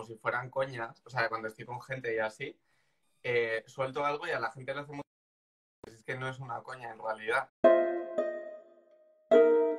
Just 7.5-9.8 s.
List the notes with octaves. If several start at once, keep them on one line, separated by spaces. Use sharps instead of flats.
F4 C5 D#5 E5
D#5
D#4 A#4 E5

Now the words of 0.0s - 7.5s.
si fueran coñas, o sea, cuando estoy con gente y así, eh, suelto algo y a la gente le hace mucho... Es que no es una coña en realidad.